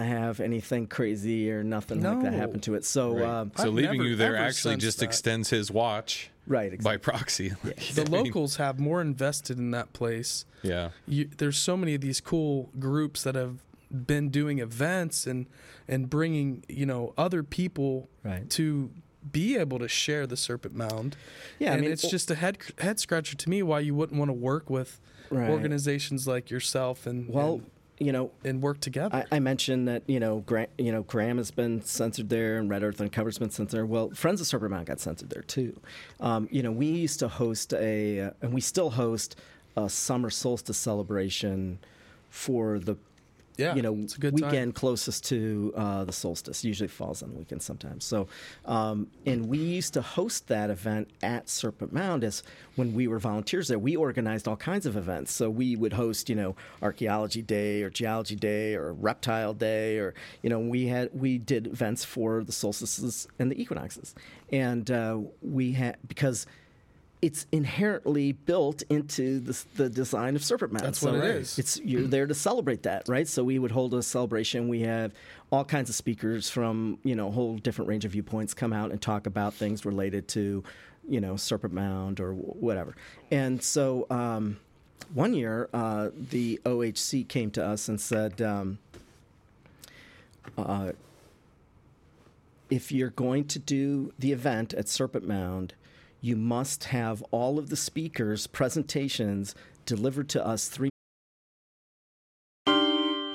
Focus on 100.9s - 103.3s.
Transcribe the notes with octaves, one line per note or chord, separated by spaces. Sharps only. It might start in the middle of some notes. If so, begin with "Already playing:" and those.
D4 D#4 G4 C6 F6 G7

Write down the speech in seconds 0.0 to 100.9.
have anything crazy or nothing like that happen to it. So, Right. um, so I've leaving never, you there actually just that. extends his watch right, by exactly. proxy. The locals have more invested in that place. Yeah. You, there's so many of these cool groups that have been doing events and and bringing you know other people Right. to be able to share the Serpent Mound. Yeah, I and mean, it's well- just a head head scratcher to me why you wouldn't want to work with Right. organizations like yourself and Well, and, you know, and work together. I, I mentioned that you know, Gra- you know, Graham has been censored there, and Red Earth Uncovered's been censored. there. Well, Friends of Serpent Mound got censored there too. Um, you know, we used to host a, uh, and we still host a summer solstice celebration for the yeah, you know it's a good time. weekend closest to uh, the solstice. Usually falls on the weekend sometimes. So, um, and we used to host that event at Serpent Mound as when we were volunteers there. We organized all kinds of events. So we would host, you know, archaeology day or geology day or reptile day, or you know, we had we did events for the solstices and the equinoxes, and uh, we had because it's inherently built into the, the design of Serpent Mound. That's what it is. It's you're there to celebrate that, right? So we would hold a celebration. We have all kinds of speakers from you know a whole different range of viewpoints come out and talk about things related to you know Serpent Mound or whatever. And so um, one year, uh, the OHC came to us and said. Um, uh, if you're going to do the event at Serpent Mound, you must have all of the speakers' presentations delivered to us three